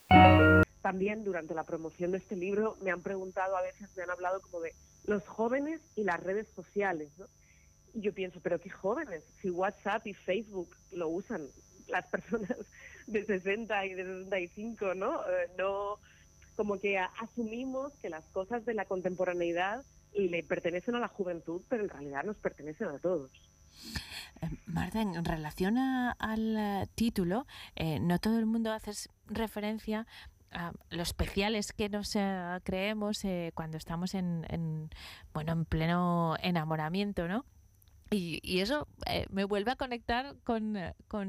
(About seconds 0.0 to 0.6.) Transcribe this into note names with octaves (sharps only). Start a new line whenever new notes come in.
F#2 F#3 D#4 F#5
C#5
A#4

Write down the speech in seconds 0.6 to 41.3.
también durante la promoción de este libro me han preguntado, a veces me han hablado como de los jóvenes y las redes sociales, ¿no? Y yo pienso, pero qué jóvenes, si WhatsApp y Facebook lo usan las personas de 60 y de 65, ¿no? Eh, no como que asumimos que las cosas de la contemporaneidad le pertenecen a la juventud, pero en realidad nos pertenecen a todos. Eh, Marta, en relación al eh, título, no todo el mundo hace referencia a lo especiales que nos creemos cuando estamos en, en, bueno, en pleno enamoramiento, ¿no? Y, eso eh, me vuelve a conectar con, eh,